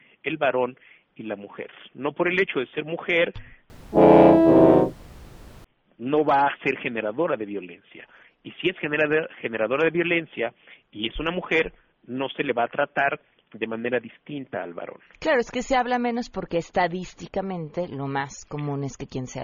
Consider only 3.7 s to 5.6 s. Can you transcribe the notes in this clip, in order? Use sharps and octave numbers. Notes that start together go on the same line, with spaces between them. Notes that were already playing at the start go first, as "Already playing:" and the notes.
F2 D3 F3 G#3 E4
E2 C3 D#3 F#3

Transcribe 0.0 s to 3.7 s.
el varón y la mujer. No por el hecho de ser mujer